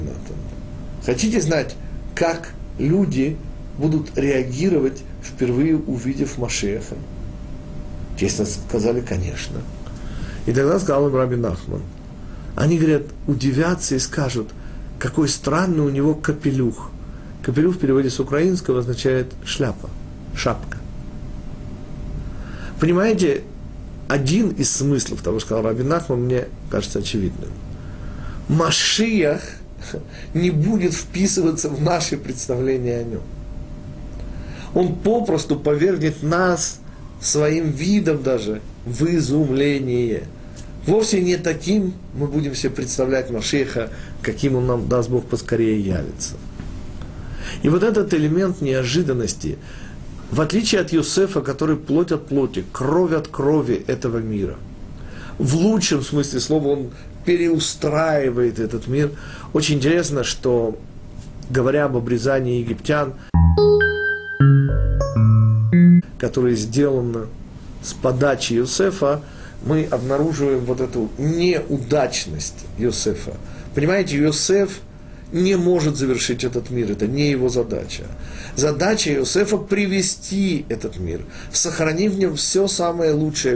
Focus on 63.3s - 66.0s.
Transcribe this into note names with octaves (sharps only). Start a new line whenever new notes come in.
E2
G#4
G6
C#3
G1
C#5
A2
F3